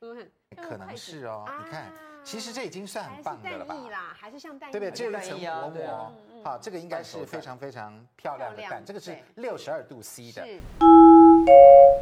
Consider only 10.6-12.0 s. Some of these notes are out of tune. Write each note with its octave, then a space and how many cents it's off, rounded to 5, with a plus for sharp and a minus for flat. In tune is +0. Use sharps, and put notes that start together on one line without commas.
E4 +0 G#5 +0 E6 +0
C#5 +0 F5 +0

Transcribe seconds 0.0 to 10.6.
可能是哦，你看，其实这已经算很棒的了吧？还是像蛋液，对不对？这一层薄膜，好，这个应该是非常非常漂亮的蛋，这个是六十二度 C 的。